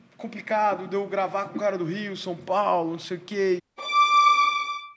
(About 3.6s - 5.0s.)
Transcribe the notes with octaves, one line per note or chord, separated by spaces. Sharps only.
D6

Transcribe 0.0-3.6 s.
complicado de eu gravar com o cara do Rio, São Paulo, não sei o quê.